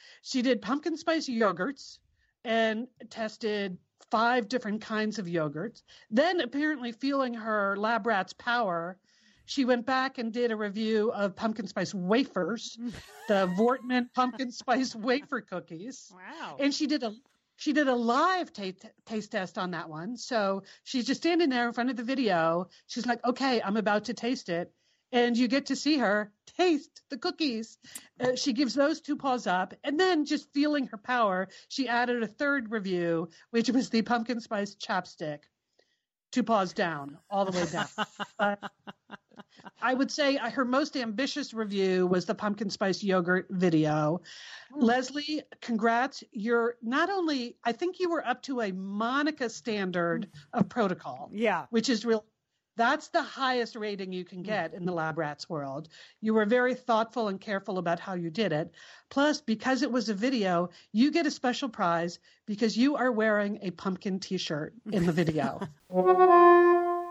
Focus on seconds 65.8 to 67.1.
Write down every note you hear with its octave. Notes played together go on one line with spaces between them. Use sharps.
F#3
F#4
F#4
F4